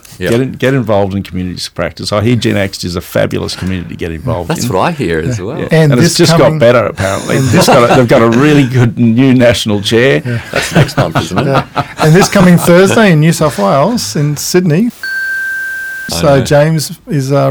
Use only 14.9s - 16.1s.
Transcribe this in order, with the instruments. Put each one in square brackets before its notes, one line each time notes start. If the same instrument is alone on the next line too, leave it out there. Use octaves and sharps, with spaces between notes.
[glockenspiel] G6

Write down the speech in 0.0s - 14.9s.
Yep. Get in, get involved in community practice. I hear Gen Next is a fabulous community to get involved That's in. what I hear as well. Yeah. And And, this it's just coming- got better apparently. This got a, they've got a really good new national chair. That's next month, isn't it? Yeah. and this coming Thursday in New South Wales, in Sydney.